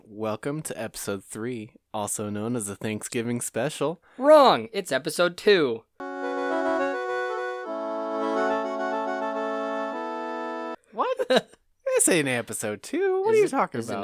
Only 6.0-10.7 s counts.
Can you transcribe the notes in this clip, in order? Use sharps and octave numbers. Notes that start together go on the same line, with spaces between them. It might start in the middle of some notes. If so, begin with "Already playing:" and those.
Already playing: C#4 F#4
B4
B4
E4 E5
E4 E5
C#4 C#5
B4
B4
A4
B4
A3 C#4 E4 A4
E4 E5
F#4 F#5
A4 A5
F#4 F#5
F#4 F#5
A4 A5
F#4 F#5
A4 A5
A4 A5
B3 E4 A4